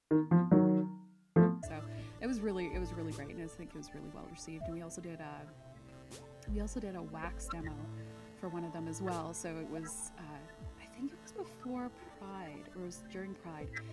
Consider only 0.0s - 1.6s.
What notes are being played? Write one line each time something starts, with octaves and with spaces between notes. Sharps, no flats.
D#3
F3
D#3 F#3
F3 A3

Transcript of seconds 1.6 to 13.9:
So it was really it was really great, and I think it was really well received. And we also did a we also did a wax demo for one of them as well. So it was uh, think it was before Pride or it was during Pride,